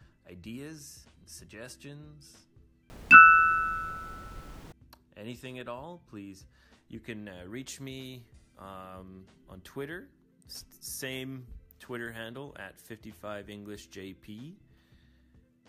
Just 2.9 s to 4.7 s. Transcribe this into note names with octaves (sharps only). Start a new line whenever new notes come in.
E6 F#6 E7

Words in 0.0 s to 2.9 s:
ideas, suggestions,